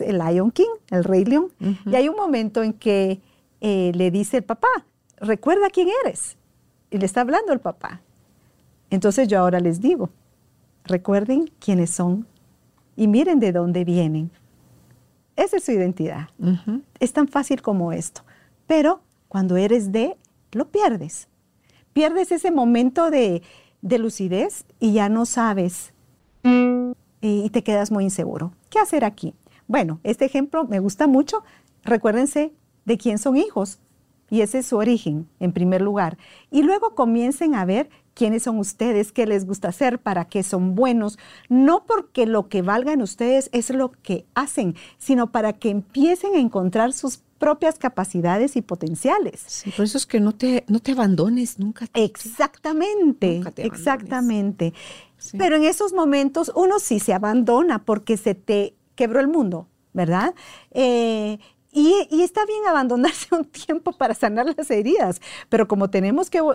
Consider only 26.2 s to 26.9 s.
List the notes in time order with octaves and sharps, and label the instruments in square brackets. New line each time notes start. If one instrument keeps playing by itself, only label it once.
[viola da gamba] B3